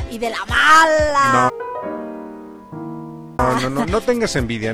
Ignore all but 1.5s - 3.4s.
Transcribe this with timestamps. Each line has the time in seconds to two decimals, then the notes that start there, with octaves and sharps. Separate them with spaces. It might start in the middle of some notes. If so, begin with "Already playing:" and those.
Already playing: G#4 A#4
1.60 B4
1.75 D#5
1.82 G3 A#3 D#4 C#5
2.72 D#3 A#3 E4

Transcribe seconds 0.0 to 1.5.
y de la mala.